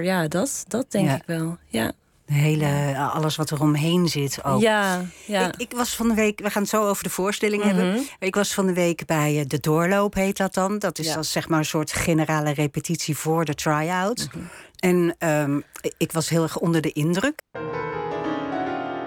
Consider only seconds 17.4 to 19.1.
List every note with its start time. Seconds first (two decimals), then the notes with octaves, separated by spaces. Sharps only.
17.55 E1 D#2 D#3 A#4 C5
17.73 A4 B4
17.92 G#4 A#4
18.11 D4 E4
18.24 C#4 D#4
18.52 E4 F#4
18.66 F4 G4